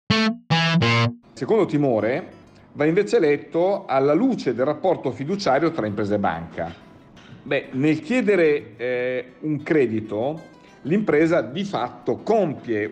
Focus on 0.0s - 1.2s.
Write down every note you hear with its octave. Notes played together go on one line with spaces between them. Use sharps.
A3
E3
A#2